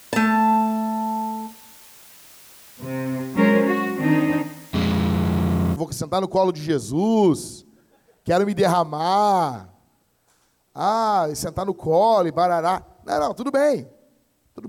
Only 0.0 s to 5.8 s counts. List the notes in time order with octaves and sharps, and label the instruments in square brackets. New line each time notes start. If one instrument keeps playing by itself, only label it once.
[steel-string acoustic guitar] A3 A5
[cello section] C3
F#3 G#3 C#4 A#4 C5
F#4
D#3 C4 D4 D#4
[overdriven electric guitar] F2 G#3